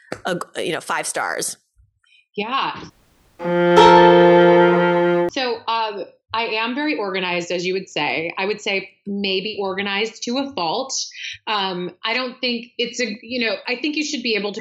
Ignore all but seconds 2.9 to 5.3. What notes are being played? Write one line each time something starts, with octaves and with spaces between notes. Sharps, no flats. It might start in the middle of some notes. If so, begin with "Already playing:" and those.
F3
A4 A#4 A5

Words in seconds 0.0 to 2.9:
a you know five stars? Yeah.